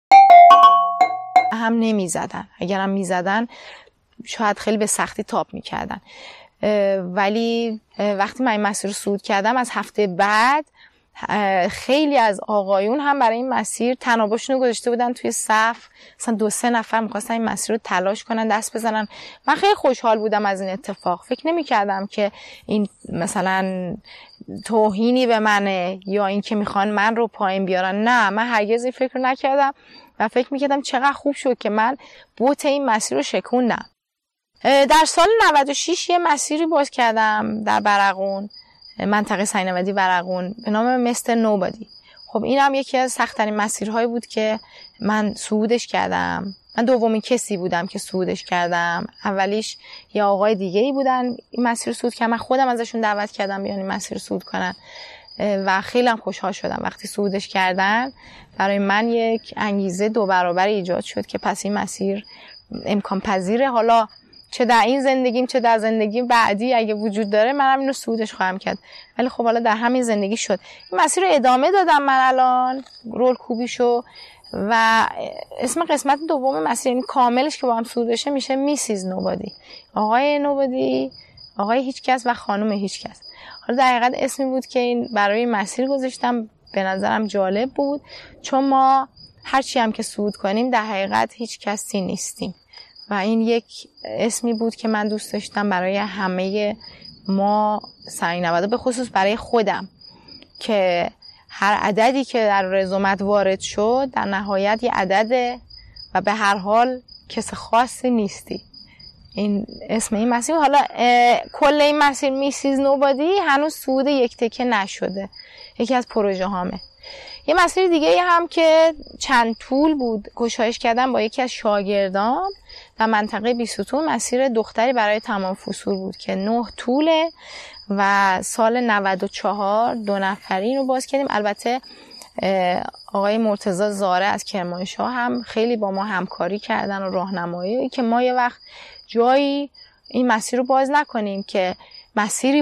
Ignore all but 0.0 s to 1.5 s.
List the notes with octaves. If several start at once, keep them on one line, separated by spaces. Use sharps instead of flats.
G5
F5
C#6
C#6
F#5
F#5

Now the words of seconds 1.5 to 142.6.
هم نمی زدن اگرم می زدن شاید خیلی به سختی تاپ می‌کردن. ولی وقتی من این مسیر سود کردم از هفته بعد خیلی از آقایون هم برای این مسیر تنابشون رو گذاشته بودن توی صف. مثلا دو سه نفر می‌خواستن این مسیر رو تلاش کنن دست بزنن. من خیلی خوشحال بودم از این اتفاق. فکر نمی کردم که این مثلا توهینی به منه یا اینکه می‌خوان من رو پایین بیارن. نه من هرگز این فکر نکردم و فکر می‌کردم چقدر خوب شد که من بوت این مسیر رو شکوندم. در سال 96 یه مسیری باز کردم در برقون منطقه سینمدی برقون به نام مستر نوبادی. خب این هم یکی از سختترین مسیرهایی بود که من سعودش کردم. من دومین کسی بودم که سعودش کردم. اولیش یه آقای دیگه ای بودن این مسیر سود که من خودم ازشون دعوت کردم بیان این مسیر سود کنن. و خیلی هم خوشحال شدم وقتی سودش کردن. برای من یک انگیزه دو برابر ایجاد شد که پس این مسیر امکان پذیره حالا چه در این زندگیم چه در زندگی بعدی اگه وجود داره منم اینو سودش خواهم کرد. ولی خب حالا در همین زندگی شد. این مسیر رو ادامه دادم من الان رول کوبیشو. و اسم قسمت دوم مسیر این یعنی کاملش که با هم سودشه میشه میسیز نوبادی. آقای نوبادی آقای هیچکس و خانم هیچکس. حالا در حقیقت اسمی بود که این برای مسیر گذاشتم. به نظرم جالب بود. چون ما هرچی هم که سود کنیم در حقیقت هیچ کسی نیستیم. و این یک اسمی بود که من دوست داشتم برای همه ما سعی نواده به خصوص برای خودم که هر عددی که در رزومت وارد شد در نهایت یه عدده و به هر حال کس خاصی نیستی. این اسم این مسیر حالا کل این مسیر میسیز نوبادی هنوز سود یک تکه نشده. یکی از پروژه هامه. یه مسیر دیگه هم که چند طول بود گشایش کردن با یکی از شاگردان در منطقه بیستون مسیر دختری برای تمام فصول بود که نه طوله و سال 94 دو نفری رو باز کردیم. البته آقای مرتزا زاره از کرمانشاه هم خیلی با ما همکاری کردن و راهنمایی که ما یه وقت جایی این مسیر رو باز نکنیم که مسیری